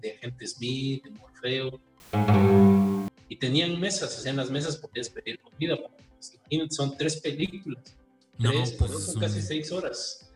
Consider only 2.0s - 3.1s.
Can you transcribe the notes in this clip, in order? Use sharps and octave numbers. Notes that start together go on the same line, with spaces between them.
G#2
G#2
G2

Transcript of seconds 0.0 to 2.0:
de Agente Smith, de Morfeo,